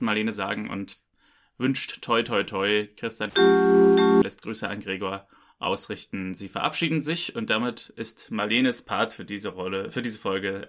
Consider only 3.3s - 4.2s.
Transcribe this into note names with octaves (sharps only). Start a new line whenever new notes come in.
F#3 A3 C#4 F4 G4
F#3 A3 C#4 F4 G4